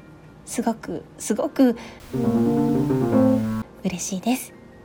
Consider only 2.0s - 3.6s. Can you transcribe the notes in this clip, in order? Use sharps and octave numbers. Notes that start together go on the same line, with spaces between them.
C3 A#3
A2
A#2
D3
D3
D3
C3
D3
C3
A#2
A2 C4